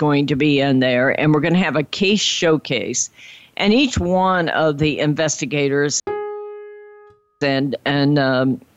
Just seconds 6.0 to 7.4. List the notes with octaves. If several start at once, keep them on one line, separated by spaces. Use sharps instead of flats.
G#4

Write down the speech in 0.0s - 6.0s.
going to be in there, and we're going to have a case showcase. And each one of the investigators